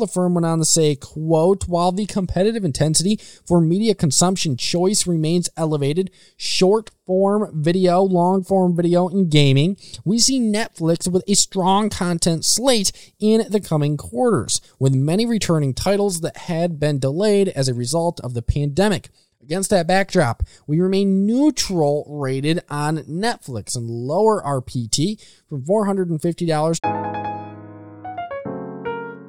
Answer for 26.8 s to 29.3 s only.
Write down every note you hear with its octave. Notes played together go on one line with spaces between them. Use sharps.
G#2 E3 G#3 B3 G#5
A5
G#5
G#5
G#5
F#5
F5
C#5
C#3 F#3 A3 C4
A#4